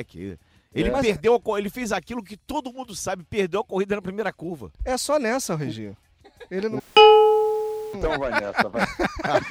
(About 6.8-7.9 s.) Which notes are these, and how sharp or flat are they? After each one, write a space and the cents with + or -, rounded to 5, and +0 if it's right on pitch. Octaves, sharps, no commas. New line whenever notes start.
A4 -25 G#5 +20